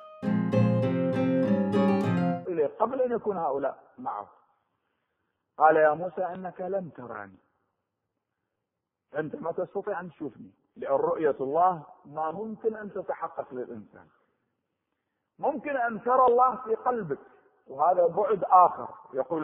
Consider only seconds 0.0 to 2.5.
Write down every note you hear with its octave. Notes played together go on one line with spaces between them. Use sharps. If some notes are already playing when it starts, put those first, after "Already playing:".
Already playing: D#5
A#2 F3 G#3 C4
A#2 F3 G#3 C4 C5
C3 F3 C4
C3 F3 C4
G#2 G3 C#4
G#2 G3 C#4 G#4
G4
C3 F3 C4 D#5
F5